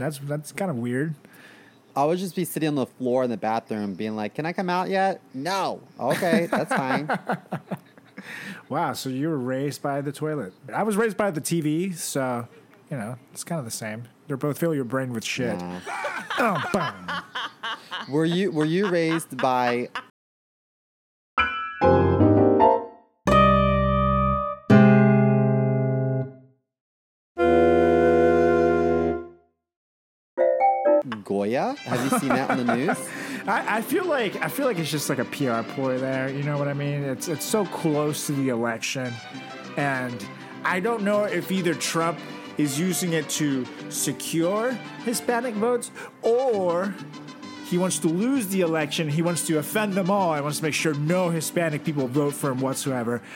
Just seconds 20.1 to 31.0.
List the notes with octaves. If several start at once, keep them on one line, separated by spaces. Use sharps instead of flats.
E6 F#6 G#6 D7 F#7
F#1 F2 F3 G4 C5 G#5
G#2 B3 D4 D#4 G4
A#3 C4 D4 D#4 F#4 G4
A#4 C5 E5 F5 A5 A#5
C2 G3 D5 D#5
C3 G#3 C4
E2 F4 B4
F4 C5 D5 E5 F5
G5
D#4 F4 A#4 D5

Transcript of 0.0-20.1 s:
That's that's kind of weird. I would just be sitting on the floor in the bathroom being like, Can I come out yet? No. Okay, that's fine. Wow. So you were raised by the toilet. I was raised by the TV, so you know it's kind of the same. They're both fill your brain with shit. Oh. Were you were you raised by